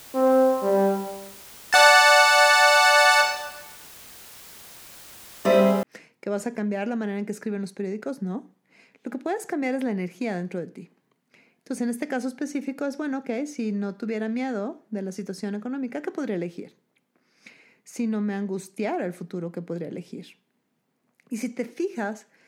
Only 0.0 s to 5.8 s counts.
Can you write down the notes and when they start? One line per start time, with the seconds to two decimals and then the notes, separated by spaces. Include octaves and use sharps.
0.15 C4
0.63 G3
1.73 D5 F#5 A5
5.45 G3 C4 G#4 C5 E5